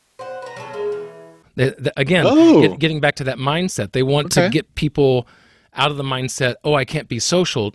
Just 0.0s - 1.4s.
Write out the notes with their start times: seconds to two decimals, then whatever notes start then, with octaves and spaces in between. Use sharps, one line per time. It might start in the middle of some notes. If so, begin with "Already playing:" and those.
0.19 C5 F#5
0.42 B4 A#5
0.56 F#3 G#4 A4
0.73 G#3 A#3
0.92 E3